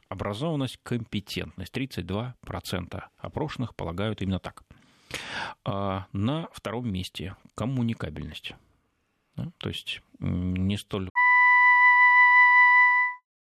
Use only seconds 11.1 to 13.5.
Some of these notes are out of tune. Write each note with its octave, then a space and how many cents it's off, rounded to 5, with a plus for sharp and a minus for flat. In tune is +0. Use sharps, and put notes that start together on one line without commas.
B5 +5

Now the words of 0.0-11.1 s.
образованность, компетентность. 32% опрошенных полагают именно так. А на втором месте коммуникабельность. То есть не столь